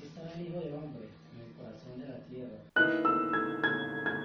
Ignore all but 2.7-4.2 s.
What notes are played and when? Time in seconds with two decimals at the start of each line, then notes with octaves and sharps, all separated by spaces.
2.76 D#3 A#3 E4 B4 D#5 F#6
3.05 E6
3.33 G#6
3.64 G#6
4.06 G#6